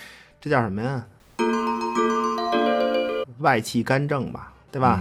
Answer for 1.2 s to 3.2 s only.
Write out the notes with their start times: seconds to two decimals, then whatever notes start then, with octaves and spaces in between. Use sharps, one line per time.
1.39 A#3 F4 A4 A#5
1.53 C6
1.67 A#5
1.81 A#5
1.95 A#3 F4 A4 D6
2.10 C6
2.24 C6
2.38 F5
2.52 A#3 D4 F4 A4 D5
2.66 C5
2.81 C5
2.94 C5
3.09 A4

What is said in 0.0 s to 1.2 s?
这叫什么呀？